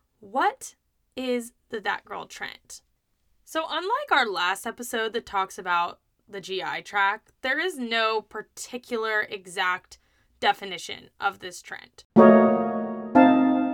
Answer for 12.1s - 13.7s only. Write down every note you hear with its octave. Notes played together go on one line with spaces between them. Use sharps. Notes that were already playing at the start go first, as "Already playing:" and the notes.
A3 A#3 F#4 A#4 C#5 D#5
C4 D#4 F5 A5